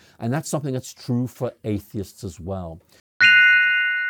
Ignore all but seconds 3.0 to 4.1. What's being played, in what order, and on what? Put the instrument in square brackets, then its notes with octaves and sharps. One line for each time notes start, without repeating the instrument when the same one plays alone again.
[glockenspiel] F#6 A#6 C7 D#7 F7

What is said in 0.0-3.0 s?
And that's something that's true for atheists as well.